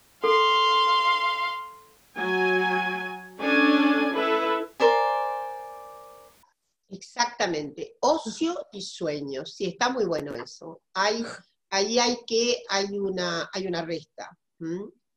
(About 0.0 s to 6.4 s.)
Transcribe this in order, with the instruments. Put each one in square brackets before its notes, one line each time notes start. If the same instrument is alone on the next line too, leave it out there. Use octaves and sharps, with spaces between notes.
[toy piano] A4 [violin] F5 C6
[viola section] F#3 G#5
C#4 D4 A4 D5 G#5
E4 A4 B4 E5
[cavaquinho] A#4 C5 D5 G#5